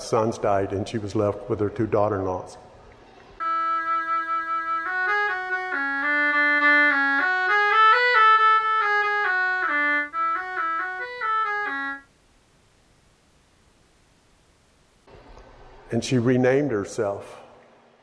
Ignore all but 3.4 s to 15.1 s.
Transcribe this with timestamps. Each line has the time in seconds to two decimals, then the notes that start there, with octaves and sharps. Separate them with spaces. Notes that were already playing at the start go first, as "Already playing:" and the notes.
Already playing: E4
4.85 F#4
5.07 G#4
5.29 F#4
5.51 F#4
5.73 C#4
6.02 D4
6.32 D4
6.60 D4
6.90 C#4
7.20 F#4
7.48 G#4
7.71 A4
7.93 B4
8.15 A4
8.37 A4
8.59 A4
8.81 G#4
9.03 G#4
9.25 F#4
9.63 E4
9.69 D4
10.13 E4
10.35 F#4
10.57 E4
10.79 F#4
11.00 B4
11.22 A4
11.45 G#4
11.66 C#4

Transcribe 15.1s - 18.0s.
And she renamed herself.